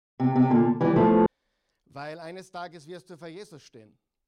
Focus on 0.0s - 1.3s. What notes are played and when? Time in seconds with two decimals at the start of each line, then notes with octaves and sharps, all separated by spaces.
0.20 C3
0.36 C3
0.50 A#2 D3
0.81 E3 G3
0.96 F3 A3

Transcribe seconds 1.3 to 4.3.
weil eines Tages wirst du vor Jesus stehen.